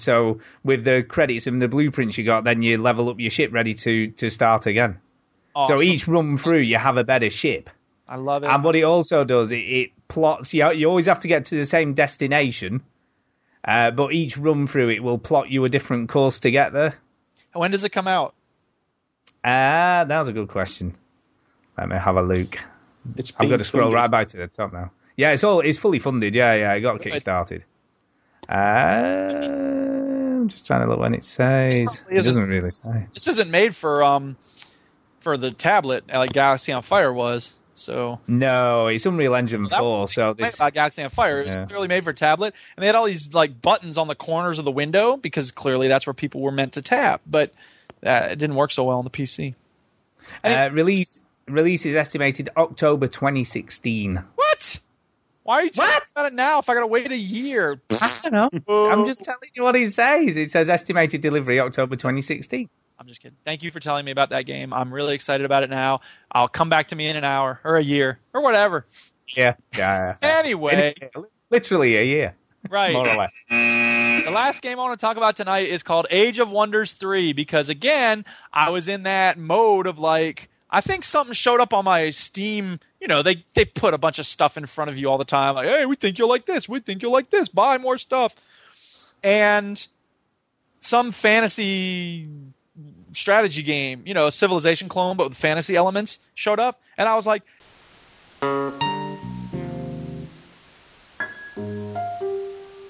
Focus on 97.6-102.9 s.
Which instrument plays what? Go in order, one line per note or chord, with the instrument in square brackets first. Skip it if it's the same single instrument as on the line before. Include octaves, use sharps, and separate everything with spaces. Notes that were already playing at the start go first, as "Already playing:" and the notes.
[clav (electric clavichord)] C#3
[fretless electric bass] D3 G3 [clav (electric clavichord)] A#5
[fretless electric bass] B1
D#2 C3 F3
[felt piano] G#6
G#2
F5
G4